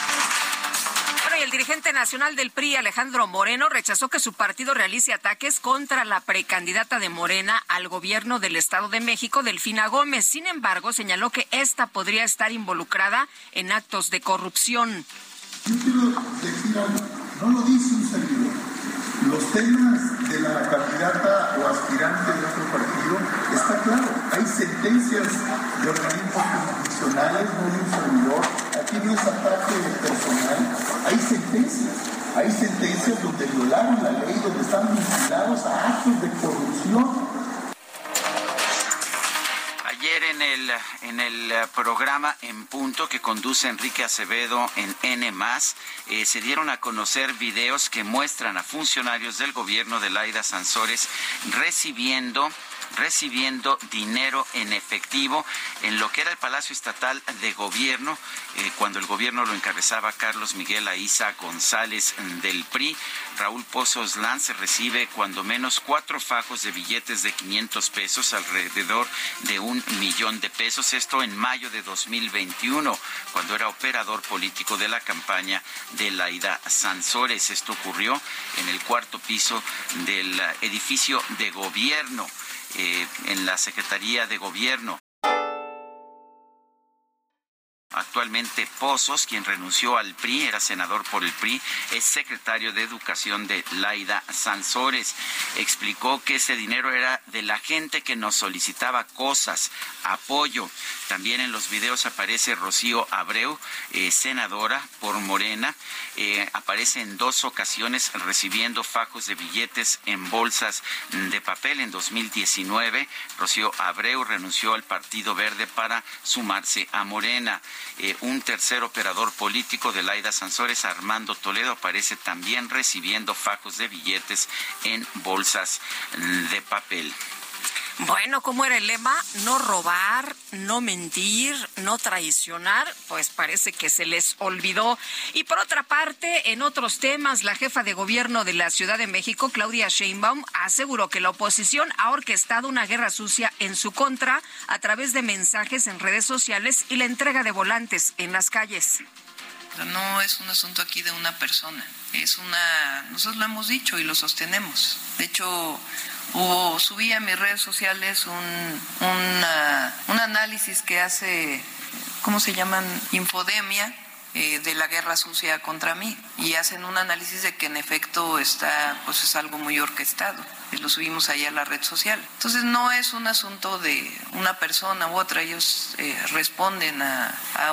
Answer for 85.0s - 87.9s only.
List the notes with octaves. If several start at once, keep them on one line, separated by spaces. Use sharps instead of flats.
B3 D4 G#4 A4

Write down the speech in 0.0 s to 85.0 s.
Bueno, y el dirigente nacional del PRI, Alejandro Moreno, rechazó que su partido realice ataques contra la precandidata de Morena al gobierno del Estado de México, Delfina Gómez. Sin embargo, señaló que esta podría estar involucrada en actos de corrupción. Yo quiero decir algo, no lo dice un servidor. Los temas de la candidata o aspirante de otro partido está claro. Hay sentencias de organismos constitucionales, no de un servidor. Aquí no es ataque personal. Hay sentencias. Hay sentencias donde violaron la ley, donde están vinculados a actos de corrupción en el, en el eh, programa En Punto que conduce Enrique Acevedo en N, eh, se dieron a conocer videos que muestran a funcionarios del gobierno de Laida Sansores recibiendo recibiendo dinero en efectivo en lo que era el Palacio Estatal de Gobierno, eh, cuando el gobierno lo encabezaba Carlos Miguel Aiza González del PRI. Raúl Pozos Lance recibe cuando menos cuatro fajos de billetes de 500 pesos, alrededor de un millón de pesos. Esto en mayo de 2021, cuando era operador político de la campaña de Laida Sansores. Esto ocurrió en el cuarto piso del edificio de gobierno. Eh, en la Secretaría de Gobierno.